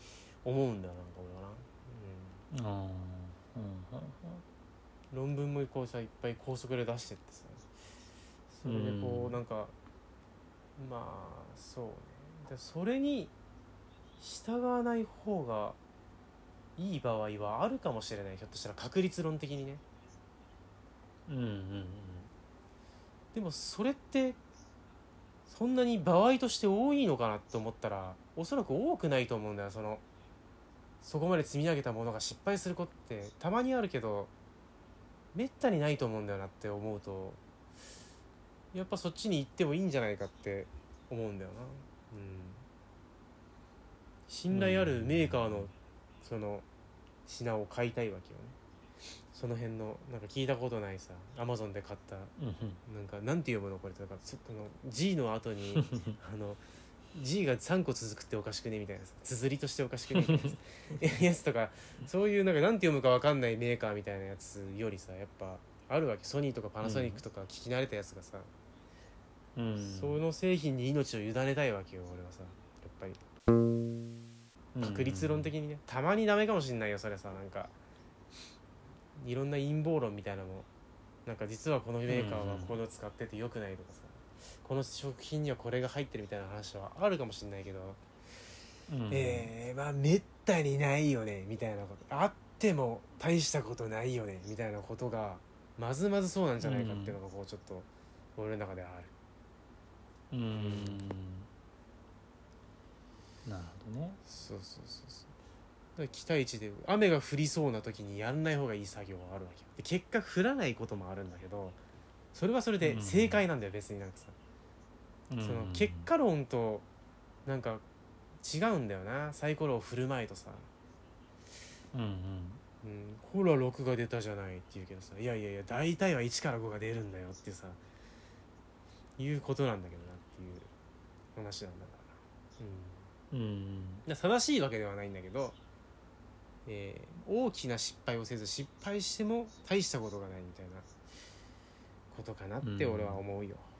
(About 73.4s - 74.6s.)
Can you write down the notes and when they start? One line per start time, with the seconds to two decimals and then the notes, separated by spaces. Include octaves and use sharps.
73.48 A#2